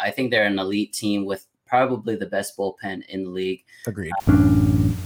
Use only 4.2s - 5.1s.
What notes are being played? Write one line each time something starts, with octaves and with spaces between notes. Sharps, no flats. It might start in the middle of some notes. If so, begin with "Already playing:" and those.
A1 F#2 C#4 D4